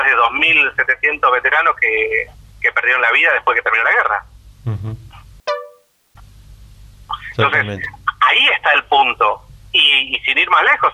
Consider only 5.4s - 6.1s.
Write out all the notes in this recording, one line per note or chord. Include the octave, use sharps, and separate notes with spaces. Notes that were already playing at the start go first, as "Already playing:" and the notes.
B4 D5